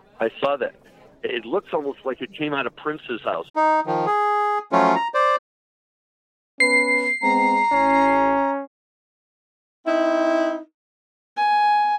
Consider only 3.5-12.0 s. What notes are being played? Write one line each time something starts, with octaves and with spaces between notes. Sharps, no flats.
D#4
D#3 F3
G#4
F3 F#3 A3 C#4 F4
A#5
C5 D5
B3 C#4 B4 C7
G#3 B3 C4 A#5
A1 C#4
C4 D#4 E4
G#5